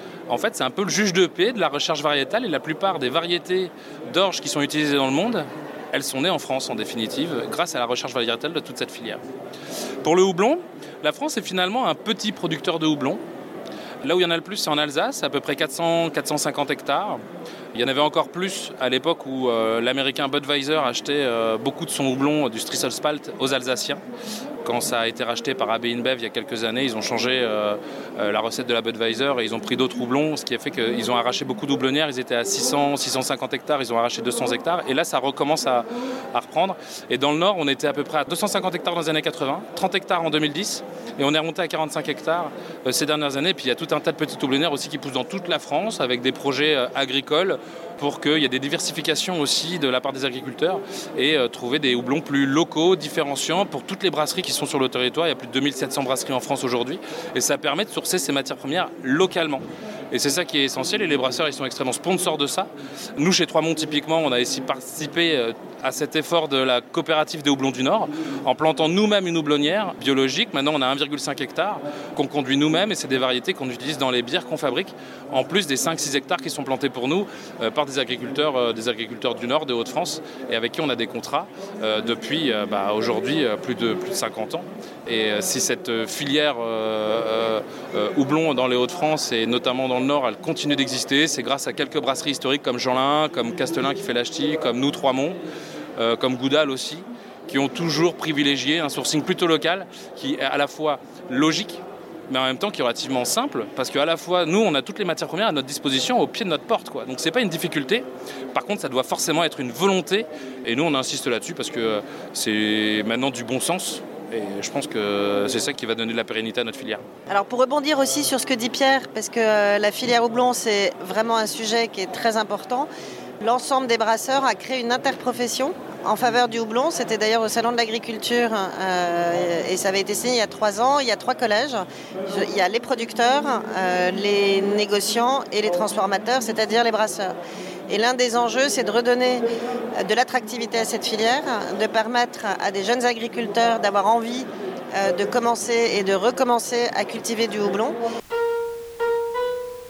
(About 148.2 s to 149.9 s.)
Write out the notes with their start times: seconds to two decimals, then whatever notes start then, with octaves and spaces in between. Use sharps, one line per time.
148.30 A#4
149.00 A#4
149.34 B4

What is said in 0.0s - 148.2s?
en fait, c'est un peu le juge de paix de la recherche variétale. Et la plupart des variétés d'orge qui sont utilisées dans le monde, elles sont nées en France en définitive, grâce à la recherche variétale de toute cette filière. Pour le houblon, la France est finalement un petit producteur de houblon. Là où il y en a le plus, c'est en Alsace, à peu près 400-450 hectares. Il y en avait encore plus à l'époque où euh, l'américain Budweiser achetait euh, beaucoup de son houblon du Strisselspalt aux Alsaciens. Quand ça a été racheté par AB InBev il y a quelques années, ils ont changé euh, la recette de la Budweiser et ils ont pris d'autres houblons, ce qui a fait qu'ils ont arraché beaucoup de. Ils étaient à 600, 650 hectares, ils ont arraché 200 hectares. Et là, ça recommence à, à reprendre. Et dans le Nord, on était à peu près à 250 hectares dans les années 80, 30 hectares en 2010. Et on est remonté à 45 hectares ces dernières années. Puis il y a tout un tas de petites houblonnières aussi qui poussent dans toute la France avec des projets agricoles pour qu'il y ait des diversifications aussi de la part des agriculteurs et euh, trouver des houblons plus locaux, différenciants pour toutes les brasseries qui sont sur le territoire. Il y a plus de 2700 brasseries en France aujourd'hui et ça permet de sourcer ces matières premières localement. Et c'est ça qui est essentiel et les brasseurs ils sont extrêmement sponsors de ça. Nous chez Trois-Monts typiquement on a aussi participé euh, à cet effort de la coopérative des houblons du Nord en plantant nous-mêmes une houblonnière biologique. Maintenant on a 1,5 hectare qu'on conduit nous-mêmes et c'est des variétés qu'on utilise dans les bières qu'on fabrique en plus des 5-6 hectares qui sont plantés pour nous euh, par des agriculteurs, euh, des agriculteurs du Nord, de Hauts-de-France et avec qui on a des contrats depuis bah, aujourd'hui plus de, plus de 50 ans. Et si cette filière houblon dans les Hauts-de-France et notamment dans le Nord, elle continue d'exister. C'est grâce à quelques brasseries historiques comme Jeanlin, comme Castelin qui fait l'Achety, comme nous, Trois-Monts, euh, comme Goudal aussi, qui ont toujours privilégié un sourcing plutôt local, qui est à la fois logique, mais en même temps qui est relativement simple, parce qu'à la fois, nous, on a toutes les matières premières à notre disposition au pied de notre porte. Quoi. Donc c'est pas une difficulté. Par contre, ça doit forcément être une volonté, et nous, on insiste là-dessus, parce que c'est maintenant du bon sens et je pense que c'est ça qui va donner de la pérennité à notre filière. Alors pour rebondir aussi sur ce que dit Pierre, parce que euh, la filière houblon, c'est vraiment un sujet qui est très important, l'ensemble des brasseurs a créé une interprofession en faveur du houblon. C'était d'ailleurs au Salon de l'Agriculture euh, et ça avait été signé il y a trois ans. Il y a trois collèges. Il y a les producteurs, euh, les négociants et les transformateurs, c'est-à-dire les brasseurs. Et l'un des enjeux, c'est de redonner de l'attractivité à cette filière, de permettre à des jeunes agriculteurs d'avoir envie euh, de commencer et de recommencer à cultiver du houblon.